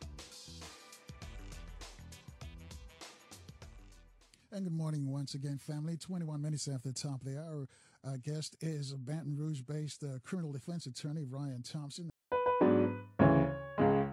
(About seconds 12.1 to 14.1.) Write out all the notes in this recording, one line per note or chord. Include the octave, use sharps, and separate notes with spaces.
B4
B4
G#2 F#3 B3 D4
D2 C#3 E3 C#5
C#2 C#3 G#3